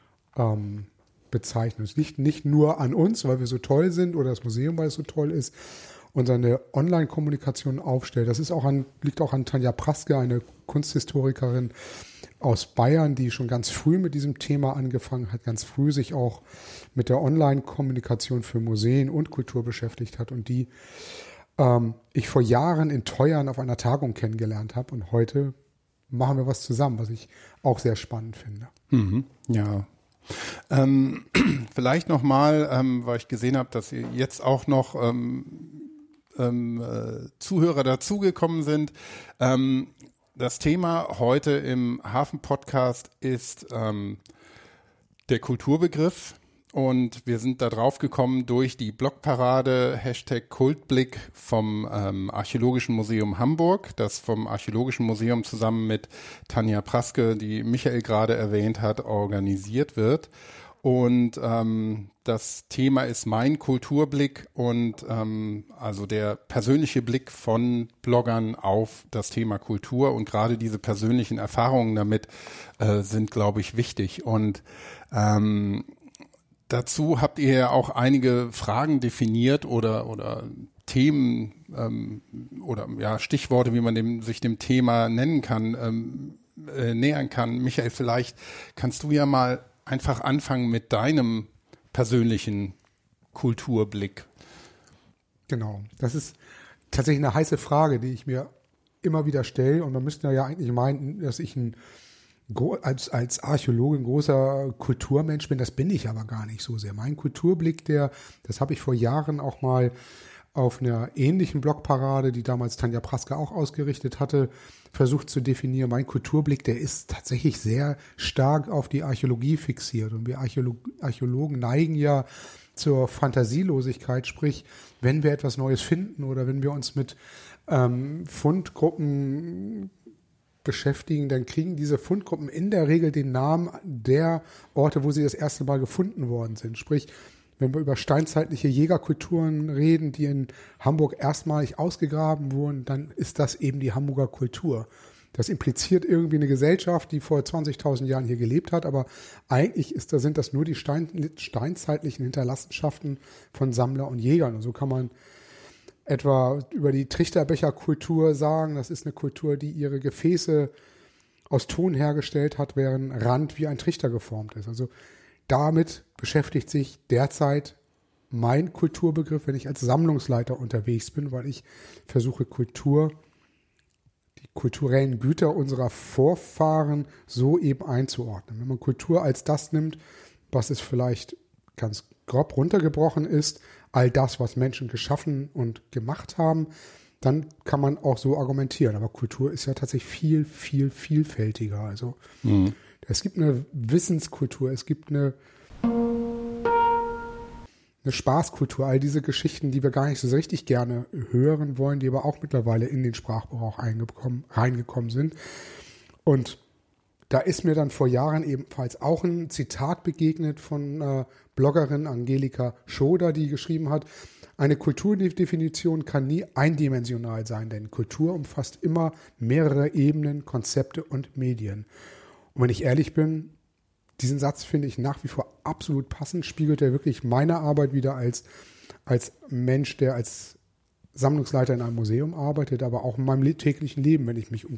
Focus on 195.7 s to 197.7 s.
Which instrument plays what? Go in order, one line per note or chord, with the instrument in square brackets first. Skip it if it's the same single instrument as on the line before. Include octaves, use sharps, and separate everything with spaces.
[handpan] A#3
A#4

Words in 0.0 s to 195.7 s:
ähm, bezeichnen. Es liegt nicht nur an uns, weil wir so toll sind oder das Museum, weil es so toll ist und seine Online-Kommunikation aufstellt. Das ist auch an, liegt auch an Tanja Praske, eine Kunsthistorikerin aus Bayern, die schon ganz früh mit diesem Thema angefangen hat, ganz früh sich auch mit der Online-Kommunikation für Museen und Kultur beschäftigt hat und die ähm, ich vor Jahren in Teuern auf einer Tagung kennengelernt habe und heute machen wir was zusammen, was ich auch sehr spannend finde. Mhm, ja. Ähm, vielleicht nochmal, ähm, weil ich gesehen habe, dass ihr jetzt auch noch ähm, ähm, äh, Zuhörer dazugekommen sind. Ähm, das Thema heute im Hafen-Podcast ist ähm, der Kulturbegriff. Und wir sind da drauf gekommen durch die Blogparade Hashtag Kultblick vom ähm, Archäologischen Museum Hamburg, das vom Archäologischen Museum zusammen mit Tanja Praske, die Michael gerade erwähnt hat, organisiert wird. Und ähm, das Thema ist mein Kulturblick und ähm, also der persönliche Blick von Bloggern auf das Thema Kultur und gerade diese persönlichen Erfahrungen damit äh, sind, glaube ich, wichtig. Und ähm, Dazu habt ihr ja auch einige Fragen definiert oder, oder Themen ähm, oder ja, Stichworte, wie man dem, sich dem Thema nennen kann, ähm, äh, nähern kann. Michael, vielleicht kannst du ja mal einfach anfangen mit deinem persönlichen Kulturblick. Genau, das ist tatsächlich eine heiße Frage, die ich mir immer wieder stelle. Und man müsste ja eigentlich meinen, dass ich ein als, als Archäologe ein großer Kulturmensch bin, das bin ich aber gar nicht so sehr. Mein Kulturblick, der, das habe ich vor Jahren auch mal auf einer ähnlichen Blogparade, die damals Tanja Praske auch ausgerichtet hatte, versucht zu definieren. Mein Kulturblick, der ist tatsächlich sehr stark auf die Archäologie fixiert. Und wir Archäolog Archäologen neigen ja zur Fantasielosigkeit, sprich, wenn wir etwas Neues finden oder wenn wir uns mit ähm, Fundgruppen beschäftigen, dann kriegen diese Fundgruppen in der Regel den Namen der Orte, wo sie das erste Mal gefunden worden sind. Sprich, wenn wir über steinzeitliche Jägerkulturen reden, die in Hamburg erstmalig ausgegraben wurden, dann ist das eben die Hamburger Kultur. Das impliziert irgendwie eine Gesellschaft, die vor 20.000 Jahren hier gelebt hat, aber eigentlich ist, da sind das nur die Stein, steinzeitlichen Hinterlassenschaften von Sammler und Jägern. Und so kann man etwa über die Trichterbecherkultur sagen. Das ist eine Kultur, die ihre Gefäße aus Ton hergestellt hat, während Rand wie ein Trichter geformt ist. Also damit beschäftigt sich derzeit mein Kulturbegriff, wenn ich als Sammlungsleiter unterwegs bin, weil ich versuche Kultur, die kulturellen Güter unserer Vorfahren so eben einzuordnen. Wenn man Kultur als das nimmt, was es vielleicht ganz grob runtergebrochen ist, all das, was Menschen geschaffen und gemacht haben, dann kann man auch so argumentieren. Aber Kultur ist ja tatsächlich viel, viel, vielfältiger. Also mhm. es gibt eine Wissenskultur, es gibt eine,